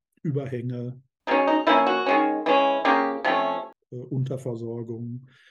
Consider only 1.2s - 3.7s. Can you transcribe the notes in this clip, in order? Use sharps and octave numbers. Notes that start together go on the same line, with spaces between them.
B2 G#3 C#4 D#4
D#4
F3 A#3 C#4 E4
F#4
D#3 G#3 C#4
E3 G#3 C#4
C#3 F3 A#3 C#4 G4
C3 F3 A3 C#4